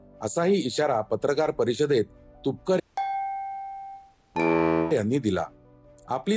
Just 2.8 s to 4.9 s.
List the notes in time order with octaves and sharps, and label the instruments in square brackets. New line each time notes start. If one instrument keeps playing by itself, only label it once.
[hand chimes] G5
[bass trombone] E2 [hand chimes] A5 D7